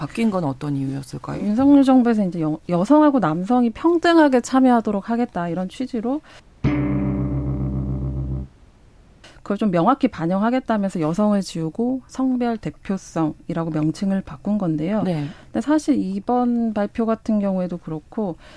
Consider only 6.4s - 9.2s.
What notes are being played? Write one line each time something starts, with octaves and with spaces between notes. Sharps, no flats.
C2 C#3 G3 D4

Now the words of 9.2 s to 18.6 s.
그걸 좀 명확히 반영하겠다면서 여성을 지우고 성별 대표성이라고 명칭을 바꾼 건데요. 네. 근데 사실 이번 발표 같은 경우에도 그렇고